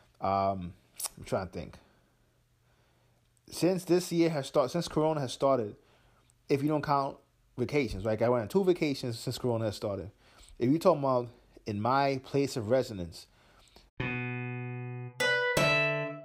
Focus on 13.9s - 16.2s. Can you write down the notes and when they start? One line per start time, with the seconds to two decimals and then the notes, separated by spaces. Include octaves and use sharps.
14.00 B2
15.20 B4
15.57 D3 E5